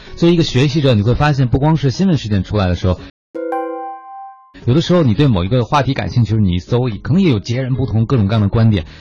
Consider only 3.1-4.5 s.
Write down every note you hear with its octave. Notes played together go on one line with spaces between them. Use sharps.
E4 B4 C5
G5 C6